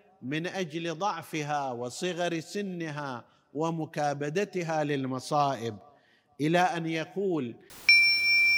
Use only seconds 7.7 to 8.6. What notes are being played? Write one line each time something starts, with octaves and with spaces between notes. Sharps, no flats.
D7